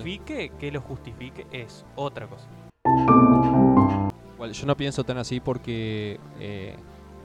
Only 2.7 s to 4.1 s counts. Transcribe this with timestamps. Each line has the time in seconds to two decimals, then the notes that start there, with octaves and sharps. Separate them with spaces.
2.85 C2 A5
3.08 B2 A3 C4 D6
3.31 C2
3.53 C3 G3
3.77 G2 C6